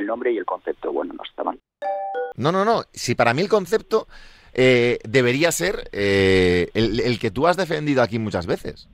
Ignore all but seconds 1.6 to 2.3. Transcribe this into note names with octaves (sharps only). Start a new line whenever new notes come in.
D5 G5
B4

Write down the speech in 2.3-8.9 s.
No, no, no. Si para mí el concepto eh, debería ser eh, el, el que tú has defendido aquí muchas veces.